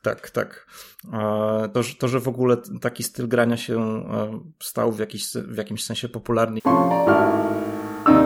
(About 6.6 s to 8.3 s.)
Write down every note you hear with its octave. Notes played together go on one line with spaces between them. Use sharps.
A2 C3 F3 C#4 C6 C#6
D5 A#5
G#1 A2 E4 F#4 D6 F6
D#2 C3 D#4 D5 E6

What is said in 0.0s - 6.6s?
tak, tak. To, to, że w ogóle taki styl grania się e, stał w, jakiś, w jakimś sensie popularny